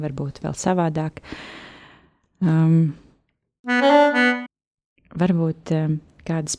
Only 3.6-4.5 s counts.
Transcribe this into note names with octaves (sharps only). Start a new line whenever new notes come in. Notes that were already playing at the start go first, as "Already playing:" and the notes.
B3
C#4
D4
B3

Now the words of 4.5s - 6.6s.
varbūt um, kādas